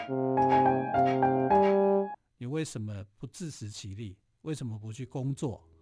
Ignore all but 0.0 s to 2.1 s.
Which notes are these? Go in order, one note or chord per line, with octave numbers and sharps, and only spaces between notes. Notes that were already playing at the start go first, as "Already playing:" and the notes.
Already playing: F5
C3
G#5
G#5
G5
C3 F5
G5
G3 G#5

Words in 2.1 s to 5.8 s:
你为什么不自食其力？为什么不去工作